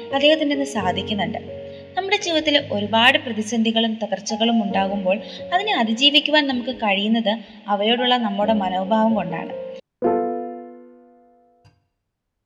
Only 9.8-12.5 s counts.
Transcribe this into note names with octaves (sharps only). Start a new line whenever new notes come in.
B3 F4 A4